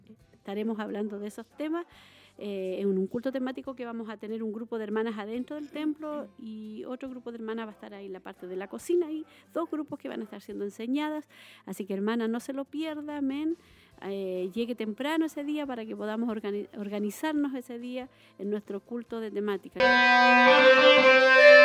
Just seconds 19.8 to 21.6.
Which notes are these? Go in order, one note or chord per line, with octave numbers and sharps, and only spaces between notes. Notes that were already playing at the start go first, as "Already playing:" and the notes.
Already playing: B3 C5
D4
C4
D4
C4
C5
D5